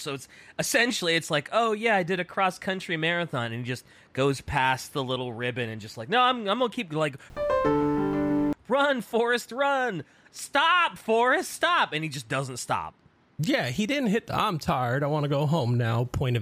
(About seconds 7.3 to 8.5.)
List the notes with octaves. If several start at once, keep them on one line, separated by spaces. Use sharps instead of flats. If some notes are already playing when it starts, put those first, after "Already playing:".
D5
C5
D3 A4
D3
G3
D4
D3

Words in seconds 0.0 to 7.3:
So it's essentially it's like, oh yeah, I did a cross country marathon and he just goes past the little ribbon and just like, no, I'm I'm gonna keep like